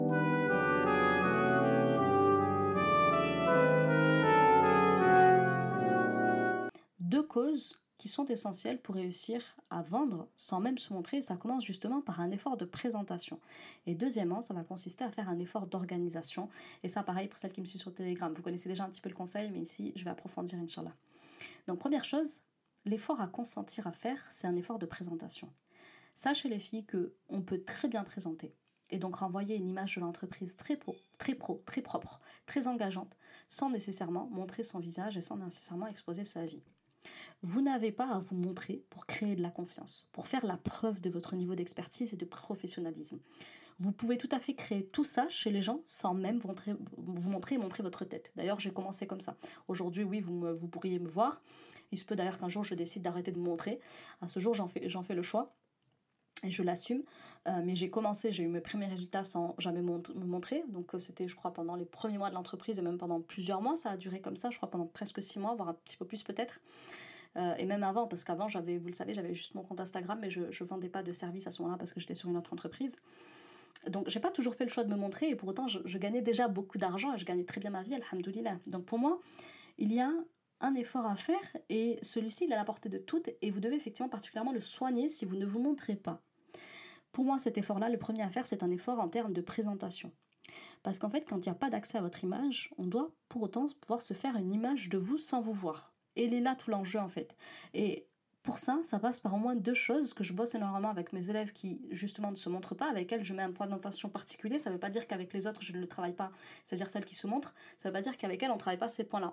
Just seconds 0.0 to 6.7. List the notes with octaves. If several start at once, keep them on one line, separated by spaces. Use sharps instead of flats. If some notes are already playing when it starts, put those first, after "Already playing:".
Already playing: D#3 G3 B3 D4
B4
F2 C#3 F#3 B3 D4 G4
G#4
C3 E3 A3 C#4 F#4
G4
G2 D3 F#3 G4
G#4
E2 C#3 F#3 A3 D4 D5
E5
D#3 G#3 C4 D#4 B4
A#4
F#2 D3 F#3 B3 A4
G#4
C3 F3 A3 F#4
A#2 G3 C4 D#4 F#4
F#4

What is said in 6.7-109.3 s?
deux causes qui sont essentielles pour réussir à vendre sans même se montrer. Ça commence justement par un effort de présentation. Et deuxièmement, ça va consister à faire un effort d'organisation. Et ça, pareil pour celles qui me suivent sur Telegram. Vous connaissez déjà un petit peu le conseil, mais ici, je vais approfondir, Inch'Allah. Donc, première chose, l'effort à consentir à faire, c'est un effort de présentation. Sachez les filles que on peut très bien présenter et donc renvoyer une image de l'entreprise très pro, très pro, très propre, très engageante, sans nécessairement montrer son visage et sans nécessairement exposer sa vie. vous n'avez pas à vous montrer pour créer de la confiance, pour faire la preuve de votre niveau d'expertise et de professionnalisme. Vous pouvez tout à fait créer tout ça chez les gens sans même vous montrer, montrer et montrer votre tête. D'ailleurs, j'ai commencé comme ça. Aujourd'hui, oui, vous, vous pourriez me voir. Il se peut d'ailleurs qu'un jour je décide d'arrêter de me montrer. À ce jour, j'en fais, fais le choix et je l'assume. Euh, mais j'ai commencé, j'ai eu mes premiers résultats sans jamais me montrer. Donc euh, c'était, je crois, pendant les premiers mois de l'entreprise et même pendant plusieurs mois. Ça a duré comme ça, je crois, pendant presque six mois, voire un petit peu plus peut-être. Euh, et même avant, parce qu'avant, j'avais, vous le savez, j'avais juste mon compte Instagram, mais je ne vendais pas de service à ce moment-là parce que j'étais sur une autre entreprise. Donc j'ai pas toujours fait le choix de me montrer et pour autant je, gagnais déjà beaucoup d'argent et je gagnais très bien ma vie, alhamdoulilah. Donc pour moi, il y a un effort à faire et celui-ci il est à la portée de toutes et vous devez effectivement particulièrement le soigner si vous ne vous montrez pas. Pour moi cet effort-là, le premier à faire c'est un effort en termes de présentation. Parce qu'en fait quand il n'y a pas d'accès à votre image, on doit pour autant pouvoir se faire une image de vous sans vous voir. Et il est là tout l'enjeu en fait. Pour ça, ça passe par au moins deux choses que je bosse énormément avec mes élèves qui, justement, ne se montrent pas. Avec elles, je mets un point d'attention particulier. Ça ne veut pas dire qu'avec les autres, je ne le travaille pas, c'est-à-dire celles qui se montrent. Ça ne veut pas dire qu'avec elles, on ne travaille pas ces points-là.